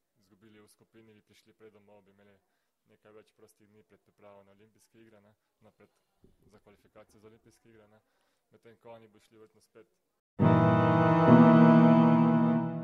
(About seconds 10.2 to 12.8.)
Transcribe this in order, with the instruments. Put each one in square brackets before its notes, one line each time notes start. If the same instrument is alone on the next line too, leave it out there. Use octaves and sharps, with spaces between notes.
[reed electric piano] G2 A#2 [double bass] D#3 E3
[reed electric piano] B2 A#3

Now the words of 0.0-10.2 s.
izgubili v skupini, bi prišli pred domov, bi imeli nekaj več prostih dni pred pripravo na olimpijske igre, ne, napred za kvalifikacijo za olimpijske igre, ne. Medtem, ko oni bo šli vrtno spet